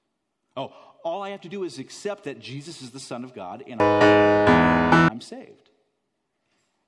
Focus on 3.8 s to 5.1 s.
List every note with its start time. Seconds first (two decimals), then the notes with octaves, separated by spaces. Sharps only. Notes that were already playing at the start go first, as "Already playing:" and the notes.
Already playing: G#2 B4
4.01 G#2
4.47 E2
4.92 E3